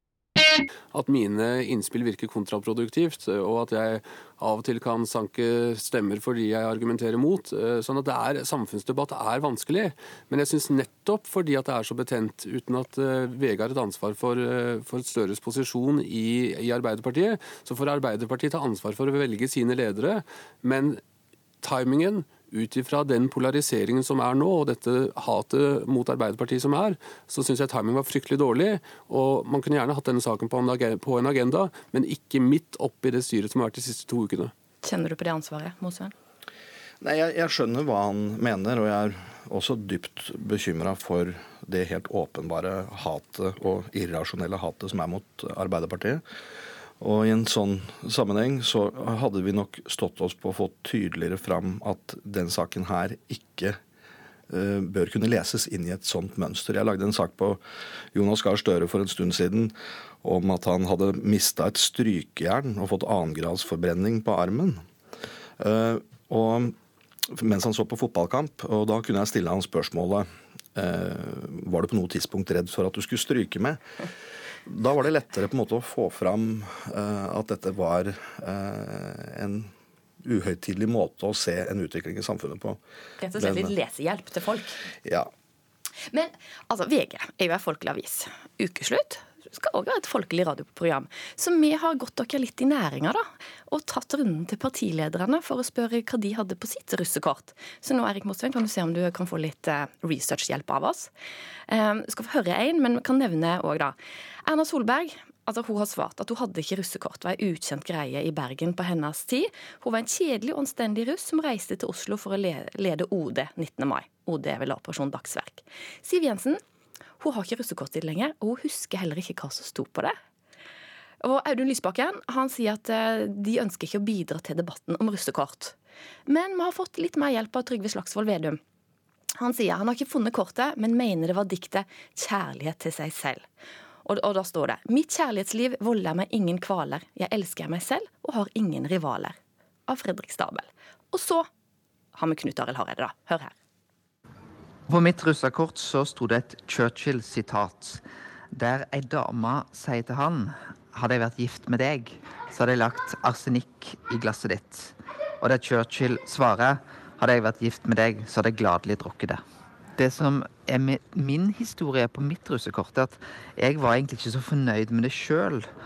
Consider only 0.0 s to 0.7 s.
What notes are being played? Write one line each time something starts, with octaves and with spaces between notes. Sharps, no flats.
D#4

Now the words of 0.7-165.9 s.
at mine innspill virker kontraproduktivt, og at jeg av og til kan sanke stemmer fordi jeg argumenterer mot. Eh, Sånn at er, samfunnsdebatt er vanskelig. Men jeg syns nettopp fordi at det er så betent, uten at eh, VG har et ansvar for, eh, for Støres posisjon i, i Arbeiderpartiet, så får Arbeiderpartiet ta ansvar for å velge sine ledere. Men timingen ut ifra den polariseringen som er nå, og dette hatet mot Arbeiderpartiet som er, så syns jeg timingen var fryktelig dårlig. Og man kunne gjerne hatt denne saken på en ag- på en agenda, men ikke midt oppi det styret som har vært de siste to ukene. Kjenner du på det ansvaret, Mosøen? Nei, jeg, jeg skjønner hva han mener, og jeg er også dypt bekymra for det helt åpenbare hatet og irrasjonelle hatet som er mot Arbeiderpartiet. Og i en sånn sammenheng så hadde vi nok stått oss på å få tydeligere fram at den saken her ikke eh, bør kunne leses inn i et sånt mønster. Jeg lagde en sak på Jonas Gahr Støre for en stund siden om at han hadde mista et strykejern og fått annengradsforbrenning på armen. Eh, og mens han så på fotballkamp, og da kunne jeg stille han spørsmålet eh, Var du på noe tidspunkt redd for at du skulle stryke med? Da var det lettere på en måte å få fram uh, at dette var uh, en uhøytidelig måte å se en utvikling i samfunnet på. Rett og slett litt lesehjelp til folk? Ja. Men altså, VG er jo en folkelig avis. Ukeslutt skal òg være et folkelig radioprogram. Så vi har gått dere litt i næringa, da. Og tatt runden til partilederne for å spørre hva de hadde på sitt russekort. Så nå, Erik Mosveen, kan du se om du kan få litt eh, researchhjelp av oss. Du skal få høre én, men kan nevne òg, da. Erna Solberg Altså, hun har svart at hun hadde ikke russekort. Det var ei ukjent greie i Bergen på hennes tid. Hun var en kjedelig og anstendig russ som reiste til Oslo for å lede OD 19. mai. OD er vel Operasjon Dagsverk. Siv Jensen hun har ikke russekortet lenger, og hun husker heller ikke hva som sto på det. Og Audun Lysbakken han sier at eh, de ønsker ikke å bidra til debatten om russekort. Men vi har fått litt mer hjelp av Trygve Slagsvold Vedum. Han sier han har ikke funnet kortet, men mener det var diktet 'Kjærlighet til seg selv'. Og, og da står det 'Mitt kjærlighetsliv volder meg ingen kvaler'. Jeg elsker meg selv og har ingen rivaler. Av Fredrik Stabel. Og så har vi Knut Arild Hareide, da. Hør her. På mitt russekort så sto det et Churchill-sitat, der ei dame sier til han hadde jeg vært gift med deg, så hadde jeg lagt arsenikk i glasset ditt. Og der Churchill svarer hadde jeg vært gift med deg, så hadde jeg gladelig drukket det. Det som er min historie på mitt russekort, er at jeg var egentlig ikke så fornøyd med det sjøl.